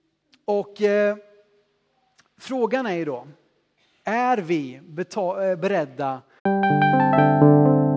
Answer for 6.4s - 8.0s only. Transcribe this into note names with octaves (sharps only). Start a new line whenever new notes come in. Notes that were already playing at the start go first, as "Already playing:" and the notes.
G3 G5
G5
D3
G5
C4
A5
E5
D3 G5
D3
C4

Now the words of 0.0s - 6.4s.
och eh, frågan är ju då, är vi eh, beredda